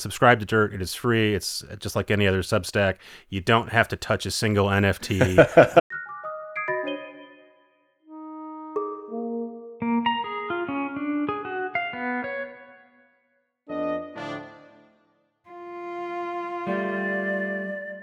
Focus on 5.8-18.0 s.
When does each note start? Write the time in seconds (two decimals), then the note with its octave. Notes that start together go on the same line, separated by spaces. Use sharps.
5.90 F6 F#6 A#6
6.06 G#5 D6
6.24 D#5 D#6
6.56 D#6 G#6 C7 D7
6.68 F#4 D#5 B5 A6 A#6
6.83 D4 F#4 C5 C#5 D#7 G7
8.02 D#4
8.76 G#4
9.11 A#3
9.82 A#3
10.06 A#5
10.24 G#4
10.50 F4
10.69 C#4
10.96 D4
11.29 G#4
11.45 F#4
11.75 F5
11.93 B3
12.24 C#5
13.69 F2 B3 D4 A4 D#5
14.16 D2 A2 F3 D4
15.49 F4
16.67 G3 A3 D5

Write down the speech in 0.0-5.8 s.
subscribe to Dirt. It is free. It's just like any other Substack. You don't have to touch a single NFT